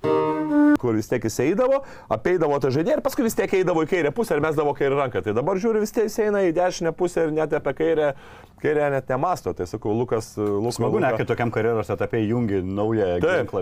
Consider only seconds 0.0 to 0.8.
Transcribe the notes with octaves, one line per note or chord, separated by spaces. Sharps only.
D#3 G4
D#4
D4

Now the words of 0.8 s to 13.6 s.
kur vis tiek jis eidavo, apeidavo tą žaidėją ir paskui vis tiek eidavo į kairę pusę ir mesdavo kairę ranką. Tai dabar žiūri, vis tiek jis eina į dešinę pusę ir net apie kairę, kairę net nemasto. Tai sakau, Lukas... Lukas Smagu, ne, kai tokiam karjeros etape jungi naują Taip, ginklą.